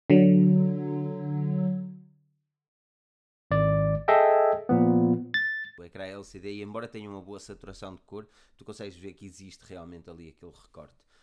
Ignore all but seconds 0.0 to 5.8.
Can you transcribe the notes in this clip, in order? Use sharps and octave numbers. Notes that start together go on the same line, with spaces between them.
D3 F#3
G#1 D5
G#4 A4 D#5 E5 G5
A#2 F3 B3
A6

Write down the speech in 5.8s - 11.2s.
O ecrã é LCD e embora tenha uma boa saturação de cor, tu consegues ver que existe realmente ali aquele recorte.